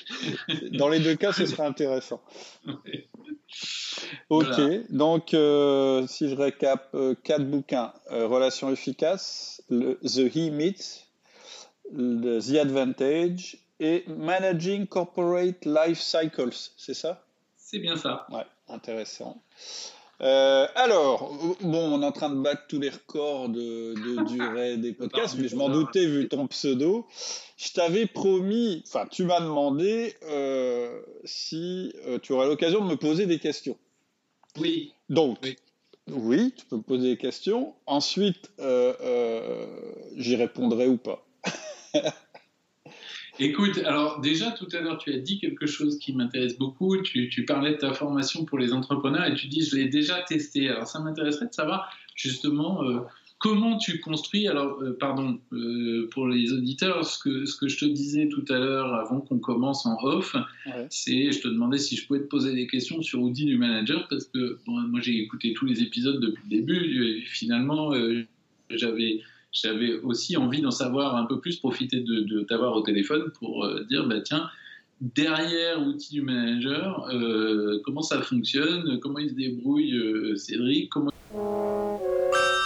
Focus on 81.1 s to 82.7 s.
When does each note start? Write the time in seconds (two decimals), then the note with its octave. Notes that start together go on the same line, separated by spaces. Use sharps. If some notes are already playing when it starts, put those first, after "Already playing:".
81.32 A2 G#3
81.98 F#4 C5 C#5
82.32 D6 E6 G6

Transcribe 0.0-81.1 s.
dans les deux cas, ce serait intéressant. Ok, donc euh, si je récap, euh, quatre bouquins euh, Relations efficaces, le, The He Meets, The Advantage et Managing Corporate Life Cycles, c'est ça? C'est bien ça. Ouais, intéressant. Euh, alors, bon, on est en train de battre tous les records de, de durée des podcasts, mais je m'en doutais vu ton pseudo. Je t'avais promis, enfin, tu m'as demandé euh, si euh, tu aurais l'occasion de me poser des questions. Oui. Donc, oui. tu peux me poser des questions. Ensuite, j'y répondrai ou pas. Écoute, alors déjà tout à l'heure, tu as dit quelque chose qui m'intéresse beaucoup. Tu, tu, parlais de ta formation pour les entrepreneurs et tu dis je l'ai déjà testé. Alors ça m'intéresserait de savoir justement euh, comment tu construis. Alors euh, pardon euh, pour les auditeurs, ce que ce que je te disais tout à l'heure avant qu'on commence en off, c'est je te demandais si je pouvais te poser des questions sur Audi du manager parce que bon, moi j'ai écouté tous les épisodes depuis le début. Et finalement j'avais j'avais aussi envie d'en savoir un peu plus, profiter de, t'avoir au téléphone pour euh, dire, bah, tiens, derrière l'outil du manager, euh, comment ça fonctionne, comment il se débrouille euh, Cédric, comment